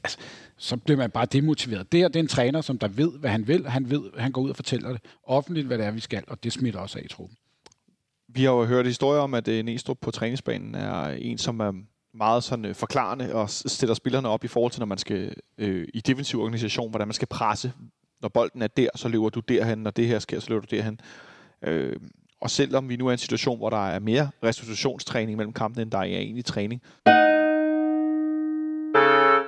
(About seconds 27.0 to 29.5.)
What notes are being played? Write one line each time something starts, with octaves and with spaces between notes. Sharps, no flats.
D#4 D#5 F#5
C#3 A4